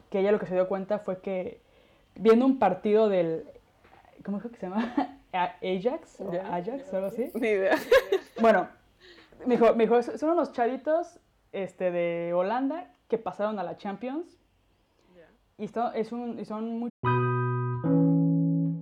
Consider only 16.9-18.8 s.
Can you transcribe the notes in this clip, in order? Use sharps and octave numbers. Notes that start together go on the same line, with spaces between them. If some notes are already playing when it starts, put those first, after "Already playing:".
B2 B5 D#6 G6
E3 C#4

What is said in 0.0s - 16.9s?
que ella lo que se dio cuenta fue que viendo un partido del, ¿cómo es que se llama? Ajax, o Ajax, o algo así. Ni idea. Bueno, me dijo, me dijo, son unos chavitos este, de Holanda que pasaron a la Champions y, esto, es un, y son muy